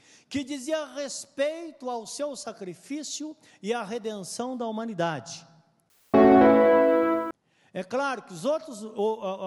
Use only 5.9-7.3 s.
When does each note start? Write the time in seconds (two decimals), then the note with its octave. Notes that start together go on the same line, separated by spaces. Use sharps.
6.14 A3 C#4 F#4
6.41 E4 B4